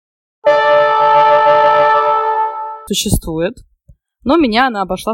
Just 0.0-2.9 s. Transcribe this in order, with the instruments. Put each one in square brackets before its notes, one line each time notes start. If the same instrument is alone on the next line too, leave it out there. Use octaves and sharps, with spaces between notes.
[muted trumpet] A4 [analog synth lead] D5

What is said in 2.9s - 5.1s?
существует. Но меня она обошла